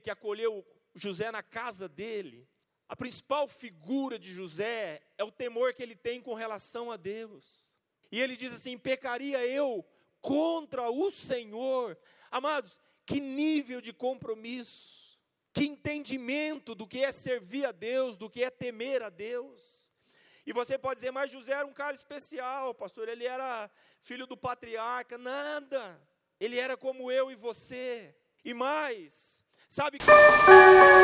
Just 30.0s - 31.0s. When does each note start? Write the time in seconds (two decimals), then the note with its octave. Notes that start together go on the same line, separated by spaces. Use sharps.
30.08 D5 D6
30.29 D6
30.47 F#4 G#5
30.81 C#5